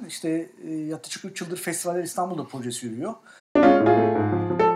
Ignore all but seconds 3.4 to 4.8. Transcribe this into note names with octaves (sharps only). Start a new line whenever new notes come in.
D4
G#3 C#4 F4
A2
F4 G#4
A3
G#2
F3
F3
A4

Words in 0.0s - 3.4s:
İşte e, yaklaşık 3 yıldır Festivaller İstanbul'da projesi yürüyor.